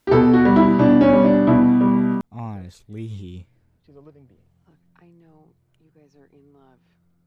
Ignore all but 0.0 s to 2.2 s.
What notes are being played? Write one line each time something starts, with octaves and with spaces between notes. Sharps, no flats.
G4
B2 A4
F#4
G3
E4
B2 D4
C#4
G3
D4
B2 E4
G3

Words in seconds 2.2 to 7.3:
honestly She's a living being. Look, I know you guys are in love,